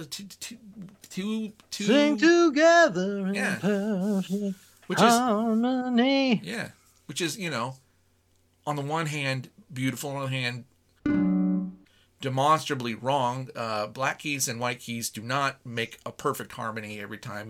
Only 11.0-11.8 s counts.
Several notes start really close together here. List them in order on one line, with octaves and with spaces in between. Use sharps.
D4 G#3 F#3